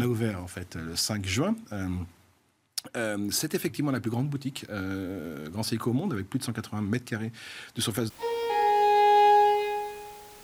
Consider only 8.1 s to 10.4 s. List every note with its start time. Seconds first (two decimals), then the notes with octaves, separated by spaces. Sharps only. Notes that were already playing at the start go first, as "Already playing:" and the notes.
8.19 A#4
8.50 G#4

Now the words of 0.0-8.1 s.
a ouvert en fait le 5 juin. Euh, c'est effectivement la plus grande boutique euh, Grand Seiko au monde, avec plus de 180 mètres carrés de surface